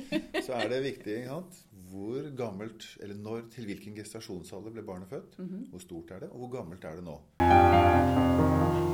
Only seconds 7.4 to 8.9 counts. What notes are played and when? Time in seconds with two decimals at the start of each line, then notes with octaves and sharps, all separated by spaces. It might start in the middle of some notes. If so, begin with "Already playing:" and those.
Already playing: F2 F3 G#5
7.50 G2 G5
7.73 G2 F5
7.94 C3
8.16 F2
8.38 D#3
8.60 F3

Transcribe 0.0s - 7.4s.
så er det viktig? Hvor gammelt, eller når, til hvilken gestasjonsalder ble barnet født. Hvor stort er det, og hvor gammelt er det nå.